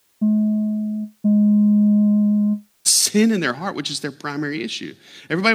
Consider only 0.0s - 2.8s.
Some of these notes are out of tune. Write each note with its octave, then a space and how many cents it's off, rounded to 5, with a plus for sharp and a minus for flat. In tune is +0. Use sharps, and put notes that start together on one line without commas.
G#3 +45
G#3 +5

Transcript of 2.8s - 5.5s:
sin in their heart, which is their primary issue. Everybody